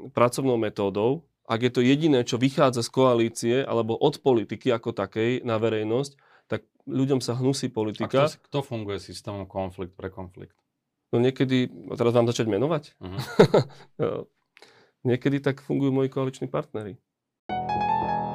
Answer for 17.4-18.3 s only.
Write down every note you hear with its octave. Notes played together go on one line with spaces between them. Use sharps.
E1 F#5
G#5
E1
G#5
A5
E1
G#5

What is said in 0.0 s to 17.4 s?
pracovnou metódou, ak je to jediné, čo vychádza z koalície alebo od politiky ako takej na verejnosť, ľuďom sa hnusí politika. A kto, kto funguje systémom konflikt pre konflikt? No niekedy, a teraz vám začať menovať? Uh-huh. niekedy tak fungujú moji koaliční partnery.